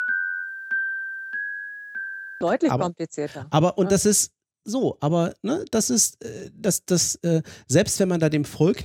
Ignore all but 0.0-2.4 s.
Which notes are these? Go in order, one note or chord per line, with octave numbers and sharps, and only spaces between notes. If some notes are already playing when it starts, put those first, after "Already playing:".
Already playing: F#6
G6
G6
G#6
G6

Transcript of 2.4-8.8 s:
Deutlich aber, komplizierter. Aber, und ja. das ist so, aber ne, das ist, äh, das, das, äh, selbst wenn man da dem Volk